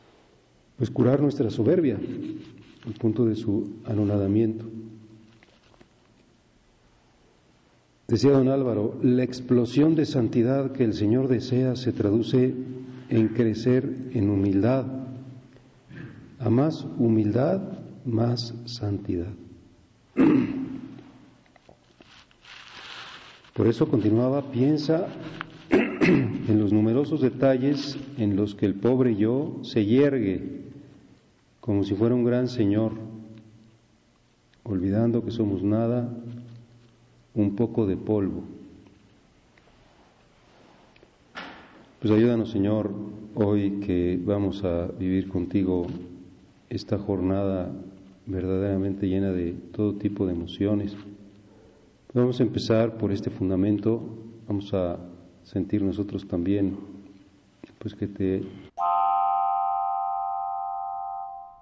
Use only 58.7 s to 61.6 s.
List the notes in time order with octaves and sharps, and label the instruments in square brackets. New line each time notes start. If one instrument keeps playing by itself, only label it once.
[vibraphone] F5 G5 A5 C6 D#6 E6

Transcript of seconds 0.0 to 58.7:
pues curar nuestra soberbia, el punto de su anonadamiento. Decía don Álvaro, la explosión de santidad que el Señor desea se traduce en crecer en humildad. A más humildad, más santidad. Por eso continuaba, piensa en los numerosos detalles en los que el pobre yo se yergue como si fuera un gran Señor, olvidando que somos nada, un poco de polvo. Pues ayúdanos, Señor, hoy que vamos a vivir contigo esta jornada verdaderamente llena de todo tipo de emociones. Vamos a empezar por este fundamento, vamos a sentir nosotros también, pues que te